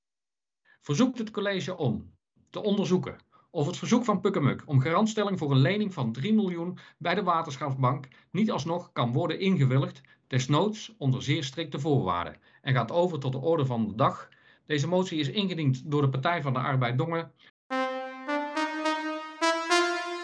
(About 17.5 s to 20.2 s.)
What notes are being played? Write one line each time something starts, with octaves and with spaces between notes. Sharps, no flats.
C4
D4
D#4
D#4
E4
F4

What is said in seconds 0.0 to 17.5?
Verzoekt het college om te onderzoeken of het verzoek van Pukkemuk om garantstelling voor een lening van 3 miljoen bij de Waterschapsbank niet alsnog kan worden ingewilligd, desnoods onder zeer strikte voorwaarden, en gaat over tot de orde van de dag. Deze motie is ingediend door de Partij van de Arbeid Dongen,